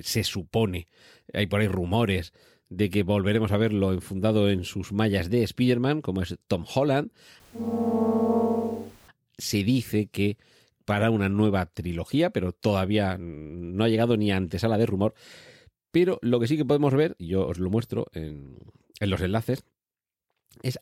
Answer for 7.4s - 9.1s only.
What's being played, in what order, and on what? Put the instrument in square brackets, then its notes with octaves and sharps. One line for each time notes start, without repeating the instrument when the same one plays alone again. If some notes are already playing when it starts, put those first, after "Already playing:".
[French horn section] G2 A3 A#3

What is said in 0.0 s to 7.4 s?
se supone, hay por ahí rumores de que volveremos a verlo enfundado en sus mallas de Spider-Man, como es Tom Holland.